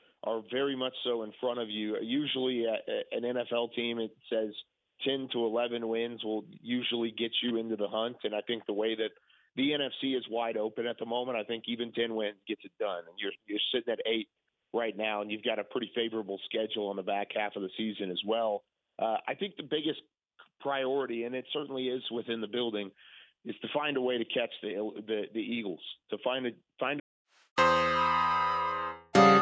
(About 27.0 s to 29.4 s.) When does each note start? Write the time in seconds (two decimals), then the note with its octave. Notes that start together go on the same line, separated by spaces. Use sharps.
27.58 E2 C5 D#6
27.93 B5 E6
29.15 F2 C#3 G3 F5 F#5 A5 D#6